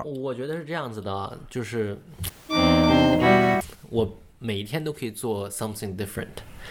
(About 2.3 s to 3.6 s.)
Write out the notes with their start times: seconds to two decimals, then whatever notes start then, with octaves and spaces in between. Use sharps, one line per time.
2.51 E2 C4 D#4 D6
2.89 C3 C4 D4 C5
3.21 B2 G3 E4 F#4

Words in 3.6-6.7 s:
我。每一天都可以做 something different，